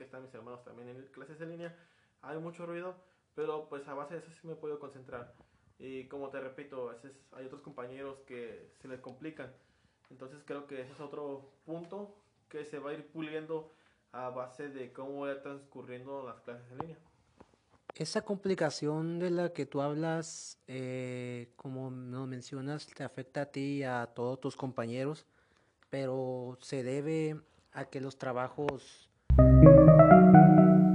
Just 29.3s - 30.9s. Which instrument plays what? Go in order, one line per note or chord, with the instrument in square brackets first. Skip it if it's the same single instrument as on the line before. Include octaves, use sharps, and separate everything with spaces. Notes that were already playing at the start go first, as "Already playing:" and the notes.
Already playing: [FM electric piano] C2
C3 D#5
D#3 C#5
D5
D#3 D#5
E5
F#3 F5
D#3 F#5
F#3 E5